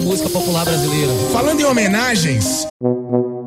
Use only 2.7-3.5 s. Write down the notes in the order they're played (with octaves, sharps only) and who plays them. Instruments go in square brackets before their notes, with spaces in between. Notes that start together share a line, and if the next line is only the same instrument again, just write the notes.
[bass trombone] B2
B2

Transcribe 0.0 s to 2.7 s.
música popular brasileira. Falando em homenagens,